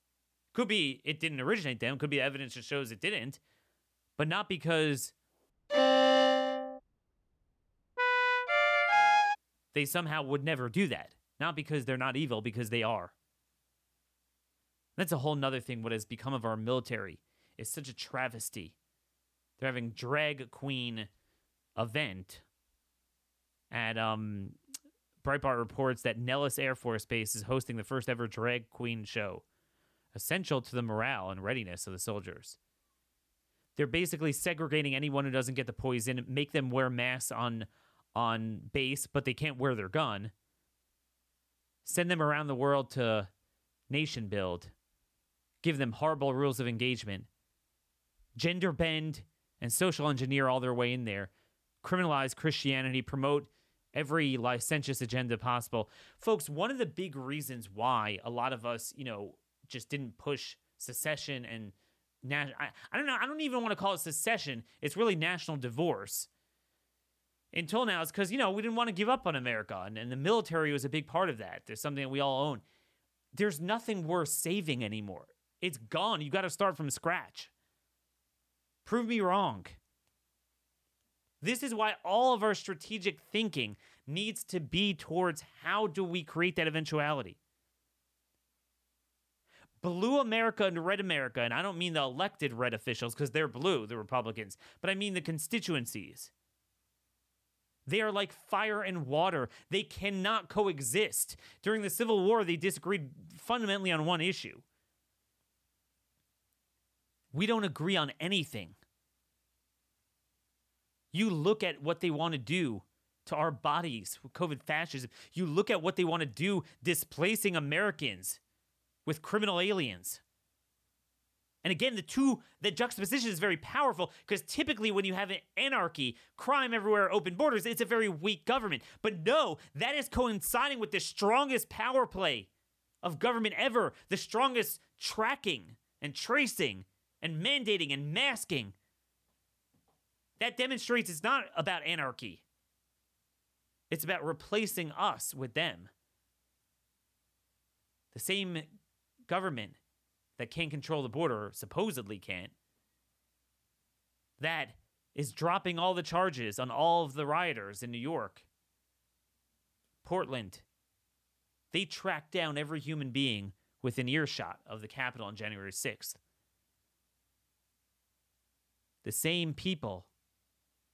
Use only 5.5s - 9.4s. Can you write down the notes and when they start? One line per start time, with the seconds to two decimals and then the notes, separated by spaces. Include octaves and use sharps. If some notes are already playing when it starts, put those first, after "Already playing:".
5.71 C4 D5
7.99 B4
8.49 D5 F5
8.90 G#5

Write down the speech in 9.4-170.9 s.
they somehow would never do that. Not because they're not evil, because they are. That's a whole nother thing. What has become of our military is such a travesty. They're having drag queen event at um, Breitbart reports that Nellis Air Force Base is hosting the first ever drag queen show, essential to the morale and readiness of the soldiers. They're basically segregating anyone who doesn't get the poison, make them wear masks on on base, but they can't wear their gun. Send them around the world to nation build give them horrible rules of engagement, gender bend and social engineer all their way in there, criminalize Christianity, promote every licentious agenda possible. Folks, one of the big reasons why a lot of us, you know, just didn't push secession and I, I don't know, I don't even want to call it secession. It's really national divorce. Until now, it's because, you know, we didn't want to give up on America, and, and the military was a big part of that. There's something that we all own. There's nothing worth saving anymore. It's gone. You got to start from scratch. Prove me wrong. This is why all of our strategic thinking needs to be towards how do we create that eventuality. Blue America and red America, and I don't mean the elected red officials because they're blue, the Republicans, but I mean the constituencies. They are like fire and water. They cannot coexist. During the Civil War, they disagreed fundamentally on one issue we don't agree on anything. You look at what they want to do to our bodies with COVID fascism. You look at what they want to do displacing Americans with criminal aliens. And again, the two, the juxtaposition is very powerful because typically when you have an anarchy, crime everywhere, open borders, it's a very weak government. But no, that is coinciding with the strongest power play of government ever, the strongest tracking and tracing and mandating and masking. That demonstrates it's not about anarchy. It's about replacing us with them. The same government that can't control the border, supposedly can't, that is dropping all the charges on all of the rioters in New York, Portland. They tracked down every human being within earshot of the Capitol on January 6th the same people